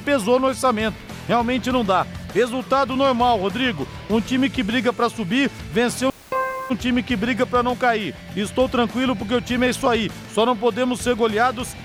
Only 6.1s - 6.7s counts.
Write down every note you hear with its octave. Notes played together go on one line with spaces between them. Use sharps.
C5